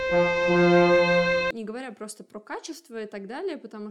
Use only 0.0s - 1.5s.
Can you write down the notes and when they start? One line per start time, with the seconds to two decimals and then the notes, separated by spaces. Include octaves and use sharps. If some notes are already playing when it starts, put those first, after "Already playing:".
Already playing: C5
0.11 F3
0.48 F3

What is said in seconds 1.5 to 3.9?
не говоря просто про качество и так далее, потому